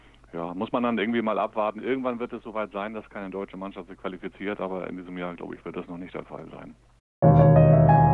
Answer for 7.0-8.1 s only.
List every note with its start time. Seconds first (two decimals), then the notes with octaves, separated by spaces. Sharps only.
7.22 E1 D#2 D#3 C#5
7.39 C#5
7.56 D#5
7.73 E5
7.89 G#5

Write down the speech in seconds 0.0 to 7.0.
ja, muss man dann irgendwie mal abwarten. Irgendwann wird es soweit sein, dass keine deutsche Mannschaft sich qualifiziert, aber in diesem Jahr, glaube ich, wird das noch nicht der Fall sein.